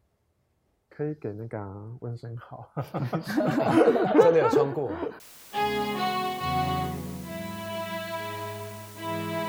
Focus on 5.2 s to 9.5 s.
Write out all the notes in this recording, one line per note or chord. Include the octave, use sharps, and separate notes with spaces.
E2 C#3 G#3 G#4
F#4
E2 C#3 F#3 F#4
G#2 F#3 E4
G#2 G#3
G#2 E3 G#3 E4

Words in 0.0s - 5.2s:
可以给那个温生豪。真的有穿过？